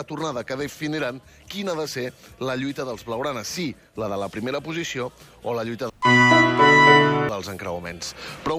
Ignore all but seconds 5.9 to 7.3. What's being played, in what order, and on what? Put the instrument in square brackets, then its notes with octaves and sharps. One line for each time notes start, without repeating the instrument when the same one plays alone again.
[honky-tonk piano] B2 [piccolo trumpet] B5
[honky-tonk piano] E4
[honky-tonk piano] D3 [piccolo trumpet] B5
[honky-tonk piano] D3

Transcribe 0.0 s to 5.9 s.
la tornada, que definiran quina ha de ser la lluita dels blaugranes. Sí, la de la primera posició o la lluita